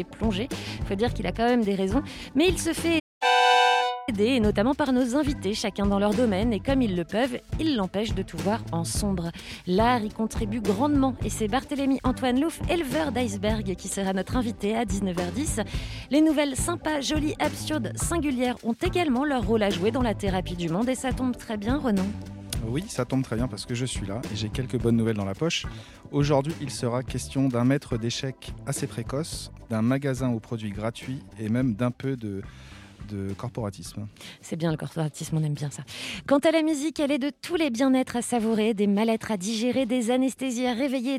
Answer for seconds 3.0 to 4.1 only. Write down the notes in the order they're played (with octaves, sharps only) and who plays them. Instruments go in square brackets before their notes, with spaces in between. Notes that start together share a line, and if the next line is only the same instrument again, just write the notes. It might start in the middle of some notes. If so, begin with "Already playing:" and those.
[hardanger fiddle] B4 F#5 [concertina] G5 A5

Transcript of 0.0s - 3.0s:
est plongé. Faut dire qu'il a quand même des raisons. Mais il se fait